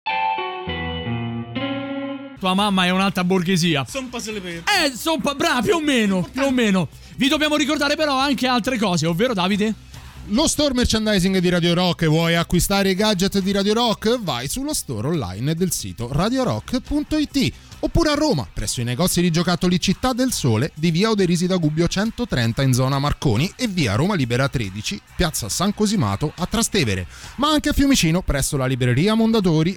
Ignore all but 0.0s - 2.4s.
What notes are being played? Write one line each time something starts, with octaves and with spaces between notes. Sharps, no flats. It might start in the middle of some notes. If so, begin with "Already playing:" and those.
C5 G5 A5
F#4
E2 B4
A#2
C4 C#4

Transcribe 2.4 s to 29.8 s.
tua mamma è un'alta borghesia. Sono pas le per. Eh, Zompa, brava, più o meno, più o meno. Vi dobbiamo ricordare però anche altre cose, ovvero Davide? Lo store merchandising di Radio Rock, vuoi acquistare i gadget di Radio Rock? Vai sullo store online del sito radiorock.it oppure a Roma, presso i negozi di giocattoli Città del Sole di via Oderisi da Gubbio 130 in zona Marconi e via Roma Libera 13, piazza San Cosimato a Trastevere, ma anche a Fiumicino presso la libreria Mondatori